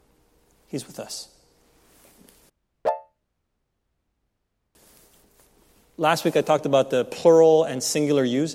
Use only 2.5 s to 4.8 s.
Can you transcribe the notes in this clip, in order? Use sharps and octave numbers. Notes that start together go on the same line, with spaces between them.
A#4 C#5 D#5 F5 A5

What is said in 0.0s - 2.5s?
He's with us.